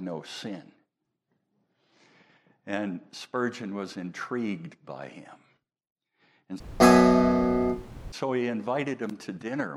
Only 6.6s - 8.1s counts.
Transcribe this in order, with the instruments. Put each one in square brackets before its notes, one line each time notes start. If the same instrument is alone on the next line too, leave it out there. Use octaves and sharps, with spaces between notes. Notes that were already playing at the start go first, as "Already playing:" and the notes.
[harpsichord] F#2 B2 E5 G#5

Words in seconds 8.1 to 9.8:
so he invited him to dinner